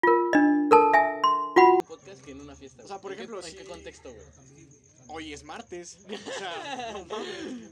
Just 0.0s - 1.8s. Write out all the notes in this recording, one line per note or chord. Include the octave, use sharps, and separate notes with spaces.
F4 A#4
D4 D#5
A4 A#4 A5
E5 G#5
C6
F4 F#4 F#5 B5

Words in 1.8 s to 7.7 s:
un podcast que en una fiesta? O sea, güey? por ¿En qué- ejemplo, ¿en si- qué contexto, güey? Hoy es martes. O sea, no mames.